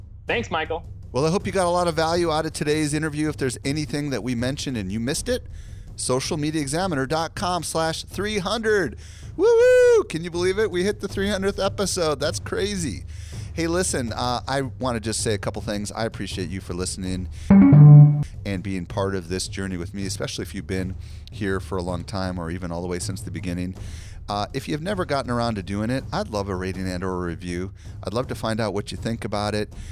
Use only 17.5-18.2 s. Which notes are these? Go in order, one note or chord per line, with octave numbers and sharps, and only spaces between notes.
G3
C#4
D3